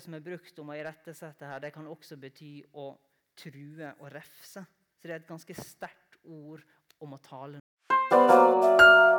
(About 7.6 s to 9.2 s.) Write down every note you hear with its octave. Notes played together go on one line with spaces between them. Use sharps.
C5
G3 B3 C5 D5
F#3 A#3 C5
E5
F6